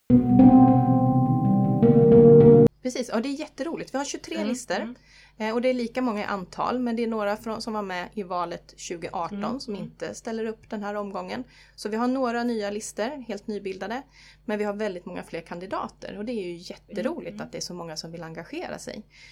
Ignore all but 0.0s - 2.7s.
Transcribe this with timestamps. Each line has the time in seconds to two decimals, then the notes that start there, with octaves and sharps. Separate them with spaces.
0.10 B2 B3
0.29 G3
0.39 C4
0.49 B2
0.68 C3 C4
0.87 E3
1.06 C3
1.26 D#3
1.45 G3
1.64 D#3
1.83 D3 A#3
2.03 F#3
2.12 A#3
2.22 D3
2.40 B2 A#3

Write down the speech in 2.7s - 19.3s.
Precis, och det är jätteroligt. Vi har 23 mm, listor mm. Eh, och det är lika många i antal men det är några från, som var med i valet 2018 mm, som mm. inte ställer upp den här omgången. Så vi har några nya listor, helt nybildade. Men vi har väldigt många fler kandidater och det är ju jätteroligt mm. att det är så många som vill engagera sig.